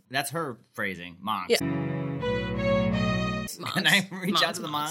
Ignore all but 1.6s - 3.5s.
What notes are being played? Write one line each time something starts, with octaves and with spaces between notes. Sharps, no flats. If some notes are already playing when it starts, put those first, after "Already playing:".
Already playing: F#2 C#3 E3
B1 A2 F#3 B4
C#5
D#5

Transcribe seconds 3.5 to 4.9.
Yeah, monks. Can I reach Monks, out to the monks.